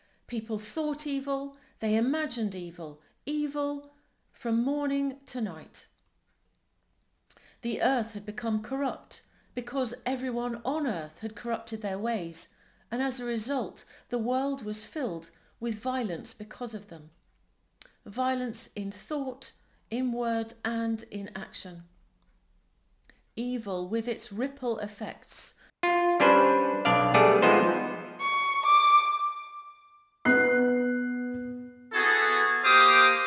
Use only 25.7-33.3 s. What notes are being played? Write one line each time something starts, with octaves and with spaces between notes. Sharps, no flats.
F4
G3 C#4 D4 B4 C5
B1 D4 D5 F5
G3 A3 B3 G#4 A4 D5
F3 G#3 B3 D#4 C5
C#6
D6
B3 F#6 C7
B3 E4 F#4 G#4 A4
A#3 G4 C5 F5 D6 D#6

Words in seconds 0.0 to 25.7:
People thought evil, they imagined evil, evil from morning to night. The earth had become corrupt because everyone on earth had corrupted their ways, and as a result the world was filled with violence because of them. Violence in thought, in word and in action. Evil with its ripple effects